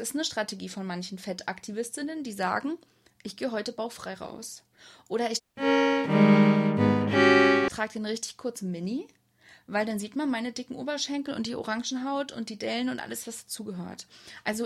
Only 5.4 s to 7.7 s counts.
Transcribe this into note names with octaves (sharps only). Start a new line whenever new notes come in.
C#4 A#4
D#3 G3 G#3
G#2 B3
C#4 F#4 G4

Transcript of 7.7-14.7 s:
trage den richtig kurzen Mini, weil dann sieht man meine dicken Oberschenkel und die Orangenhaut und die Dellen und alles, was dazugehört. Also